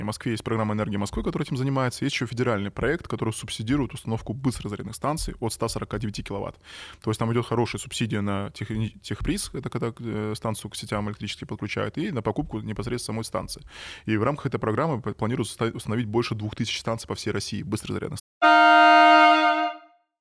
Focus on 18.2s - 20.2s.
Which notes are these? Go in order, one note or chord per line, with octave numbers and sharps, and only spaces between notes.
D#4 F5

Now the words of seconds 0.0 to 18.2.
В Москве есть программа «Энергии Москвы», которая этим занимается. Есть еще федеральный проект, который субсидирует установку быстрых зарядных станций от 149 киловатт. То есть там идет хорошая субсидия на тех, техприз, это когда э, станцию к сетям электрически подключают, и на покупку непосредственно самой станции. И в рамках этой программы планируется установить больше 2000 станций по всей России, быстрых зарядных